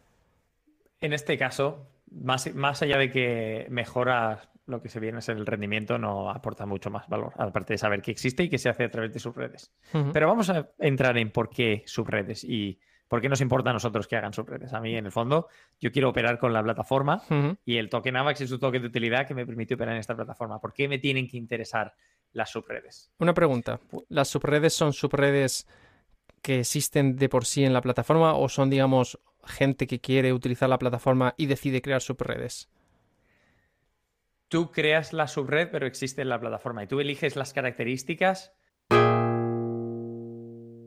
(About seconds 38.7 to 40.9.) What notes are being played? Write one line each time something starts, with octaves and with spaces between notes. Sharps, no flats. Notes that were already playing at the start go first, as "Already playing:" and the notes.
A#2 G#4 E5 G5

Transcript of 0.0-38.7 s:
En este caso, más, más allá de que mejora lo que se viene a ser el rendimiento, no aporta mucho más valor, aparte de saber que existe y que se hace a través de subredes. Pero vamos a entrar en por qué subredes y por qué nos importa a nosotros que hagan subredes. A mí, en el fondo, yo quiero operar con la plataforma y el token AVAX es un token de utilidad que me permite operar en esta plataforma. ¿Por qué me tienen que interesar las subredes. Una pregunta. ¿Las subredes son subredes que existen de por sí en la plataforma o son, digamos, gente que quiere utilizar la plataforma y decide crear subredes? Tú creas la subred, pero existe en la plataforma y tú eliges las características